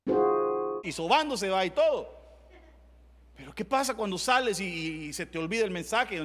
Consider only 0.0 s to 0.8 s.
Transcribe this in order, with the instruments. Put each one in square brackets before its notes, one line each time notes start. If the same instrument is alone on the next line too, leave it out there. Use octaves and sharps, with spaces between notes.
[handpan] C4 D#4 F4 F#4 G#4 C5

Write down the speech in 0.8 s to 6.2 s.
y sobándose va y todo. Pero ¿qué pasa cuando sales y, se te olvida el mensaje?